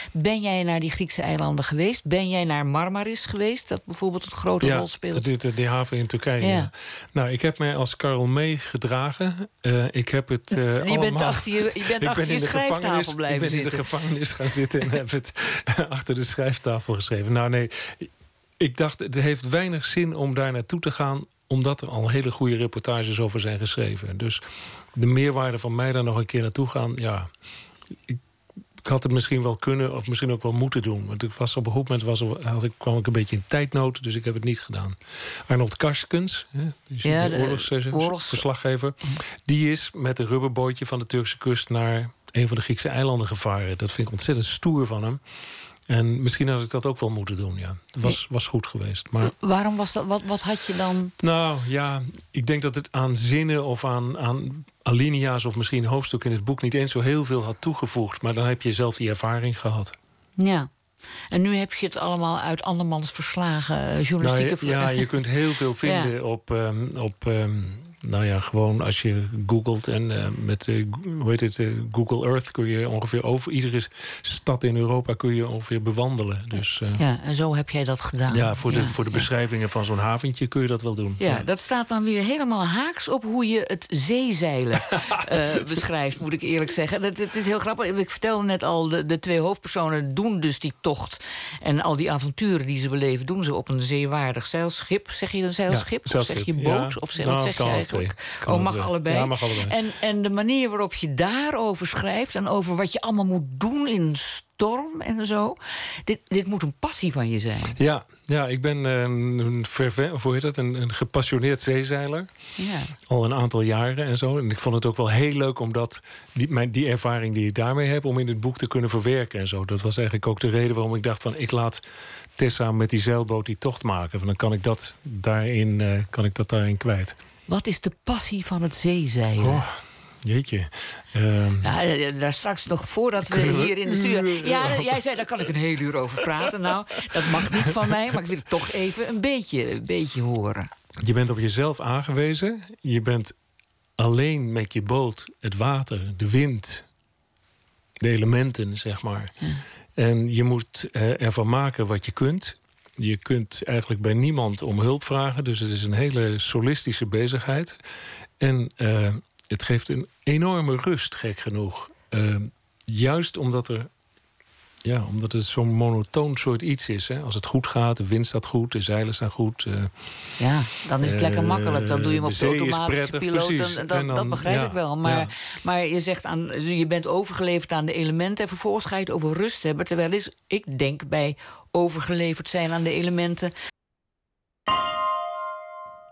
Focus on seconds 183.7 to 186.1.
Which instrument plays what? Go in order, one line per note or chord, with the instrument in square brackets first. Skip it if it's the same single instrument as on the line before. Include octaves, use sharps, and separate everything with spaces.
[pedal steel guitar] D#5 F5 [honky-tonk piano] C6 F7